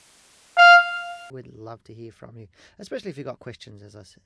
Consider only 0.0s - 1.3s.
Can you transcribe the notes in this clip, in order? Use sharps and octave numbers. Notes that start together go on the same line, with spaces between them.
F5